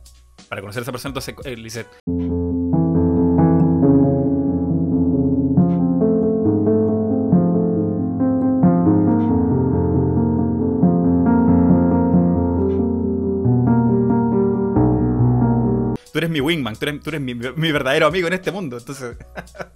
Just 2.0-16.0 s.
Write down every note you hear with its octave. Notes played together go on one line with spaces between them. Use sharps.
F2
F2
F2
E3
F2
F2
E3
E3
C#3
C#3
C#3
F2
E3
F2
C#3
C#3
F3
C4
A3
A3
G#2
A3
A3
C4
F3
A3
G#2
C4
C4
C4
F3
G#2
A#3
F2
C3
F2
C3
A#3
A#3
F2
F3
F2
A#3
F2
F3
A#3
F3
F2
G3
A#3
G3
G3
B2
A#3
G3
A#3
G3
G3
B1
B2
B2
A#3
G3